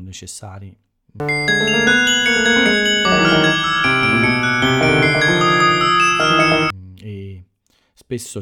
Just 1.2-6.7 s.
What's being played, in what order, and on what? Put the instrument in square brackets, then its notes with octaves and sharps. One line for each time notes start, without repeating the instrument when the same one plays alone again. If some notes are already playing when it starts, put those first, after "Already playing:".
Already playing: [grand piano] D3
[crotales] C7
[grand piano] G#3 [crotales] G#6
[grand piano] A3
[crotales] F7
[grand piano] A#3
[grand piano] B3 [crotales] F#6
[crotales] F#7
[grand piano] A#3 [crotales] C#7
[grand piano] A3
[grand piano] A#3 [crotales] G#6
[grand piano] C4
[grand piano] G#3 [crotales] C#7
[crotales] F#7
[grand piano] F#3 [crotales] D6
[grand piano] D#3
E3
[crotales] F6
[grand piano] D#3
[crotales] G#6
E6
[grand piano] C3 [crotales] D7
[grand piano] A2 [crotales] D7
[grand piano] A#2
[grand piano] B2 [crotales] C#7
[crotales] F#6
[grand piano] C3 [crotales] G7
[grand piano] D#3 [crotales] D7
[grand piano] D3
[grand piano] D3 [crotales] C7
[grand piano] D#3
[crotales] G#6
[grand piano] F3
[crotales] D#6
D#6
E6
E7
[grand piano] D#3 [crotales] F6
[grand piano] E3
[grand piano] D#3 [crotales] C#7
[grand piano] D#3